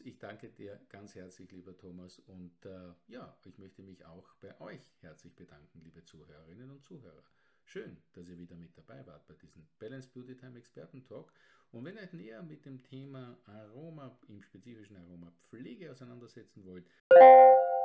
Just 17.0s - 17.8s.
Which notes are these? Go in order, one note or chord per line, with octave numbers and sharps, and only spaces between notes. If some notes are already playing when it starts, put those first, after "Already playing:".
C5 F5 G5